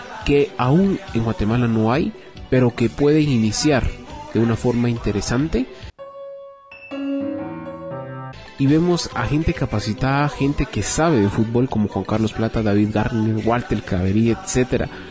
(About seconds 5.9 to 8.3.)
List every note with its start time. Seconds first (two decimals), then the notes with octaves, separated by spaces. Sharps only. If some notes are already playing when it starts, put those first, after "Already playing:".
5.99 C#5
6.72 E7
6.91 C#4
7.20 G#2
7.38 E2
7.65 C#5
7.91 C3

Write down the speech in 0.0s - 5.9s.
que aún en Guatemala no hay, pero que pueden iniciar de una forma interesante